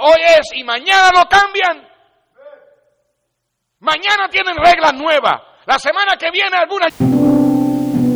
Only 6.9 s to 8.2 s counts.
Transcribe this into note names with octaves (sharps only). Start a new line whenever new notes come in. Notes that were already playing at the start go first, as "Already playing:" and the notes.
C3 F3 B3 C4
D4
C4
C3 F3 B3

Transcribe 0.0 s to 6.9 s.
hoy es y mañana lo cambian. Mañana tienen reglas nuevas. La semana que viene algunas